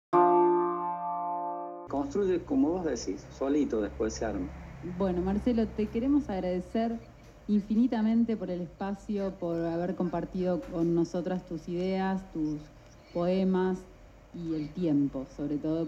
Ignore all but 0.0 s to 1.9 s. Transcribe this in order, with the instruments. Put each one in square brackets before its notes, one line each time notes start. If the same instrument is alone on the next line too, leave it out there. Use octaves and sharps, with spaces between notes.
[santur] F3 D4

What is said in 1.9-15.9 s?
construye como vos decís, solito después se arma. Bueno, Marcelo, te queremos agradecer infinitamente por el espacio, por haber compartido con nosotras tus ideas, tus poemas y el tiempo, sobre todo